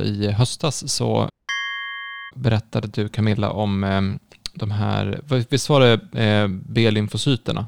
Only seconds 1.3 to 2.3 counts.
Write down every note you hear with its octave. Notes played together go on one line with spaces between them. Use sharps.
C#6 G#6 A#6 C7 G7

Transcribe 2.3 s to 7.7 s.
berättade du Camilla om eh, de här, visst var det eh, B-lymfocyterna